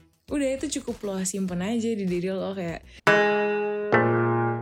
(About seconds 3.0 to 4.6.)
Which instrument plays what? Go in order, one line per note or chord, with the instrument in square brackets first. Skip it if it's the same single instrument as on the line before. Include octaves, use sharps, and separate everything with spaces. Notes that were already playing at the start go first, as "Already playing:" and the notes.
[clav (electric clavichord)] E3 [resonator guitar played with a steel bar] G#3
[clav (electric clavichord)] A#1 A3 [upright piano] A#2